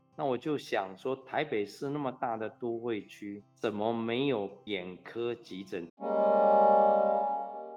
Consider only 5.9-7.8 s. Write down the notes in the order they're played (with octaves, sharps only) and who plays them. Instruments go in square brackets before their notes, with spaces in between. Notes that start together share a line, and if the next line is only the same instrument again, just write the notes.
[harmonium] G3 G#3 A#3 C#4